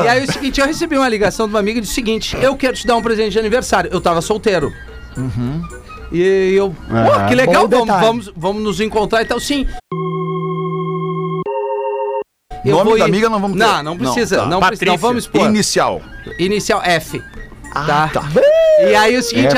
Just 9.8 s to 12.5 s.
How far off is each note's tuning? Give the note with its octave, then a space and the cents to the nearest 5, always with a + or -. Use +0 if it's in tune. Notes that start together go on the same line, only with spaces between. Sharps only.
E3 -5 F#4 +25 C6 +45
G#4 -15 C5 +30 A#5 -30